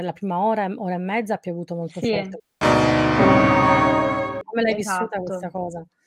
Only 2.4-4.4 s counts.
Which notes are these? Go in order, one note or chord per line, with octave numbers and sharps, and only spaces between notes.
D2 G#2 B2 D#4 D5
A2 C3 G3 C#4 D#4 C#5